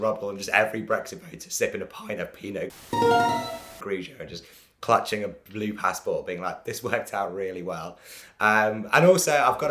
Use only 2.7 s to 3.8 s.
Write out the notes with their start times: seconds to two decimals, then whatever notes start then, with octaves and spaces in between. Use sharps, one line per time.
2.93 A#5
3.02 A#4
3.11 F5
3.20 A#5
3.29 E5